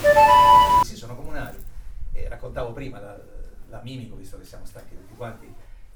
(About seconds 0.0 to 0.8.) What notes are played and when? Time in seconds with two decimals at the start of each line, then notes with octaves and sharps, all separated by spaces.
0.04 D5
0.16 A5
0.28 B5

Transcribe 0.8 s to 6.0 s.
Sì, sono comunali. E raccontavo prima la, la Mimico, visto che siamo stati tutti quanti